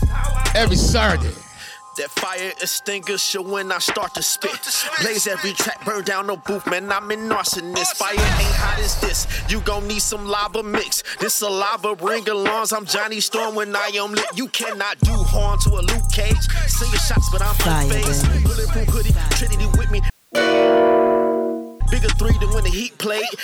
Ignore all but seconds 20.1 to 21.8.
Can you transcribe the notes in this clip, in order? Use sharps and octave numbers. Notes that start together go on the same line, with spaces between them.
A#3 E4 F#4 B4 D5